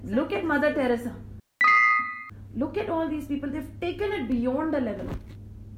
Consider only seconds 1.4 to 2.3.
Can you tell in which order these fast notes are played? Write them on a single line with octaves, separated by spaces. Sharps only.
B6 D#6 C7